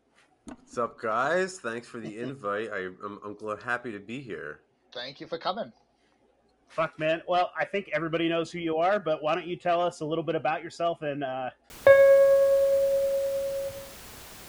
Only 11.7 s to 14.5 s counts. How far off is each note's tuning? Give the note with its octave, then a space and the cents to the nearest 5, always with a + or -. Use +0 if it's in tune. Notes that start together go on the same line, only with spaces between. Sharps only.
C#5 -15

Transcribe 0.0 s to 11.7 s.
What's up, guys? Thanks for the invite. I, I'm, I'm glad, happy to be here. Thank you for coming. Fuck, man. Well, I think everybody knows who you are, but why don't you tell us a little bit about yourself and uh,